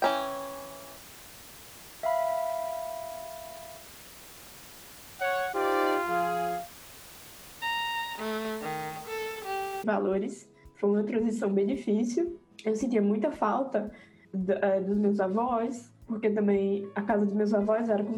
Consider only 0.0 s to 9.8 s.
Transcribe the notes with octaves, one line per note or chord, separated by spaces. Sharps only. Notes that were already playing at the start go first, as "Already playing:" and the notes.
E3 C#4 G5
E5 F5 B5
C#5 F#5
D#4 F4 G4 C5 D5
F3 G#4 F5
A#5
A3
D#3
A4
G4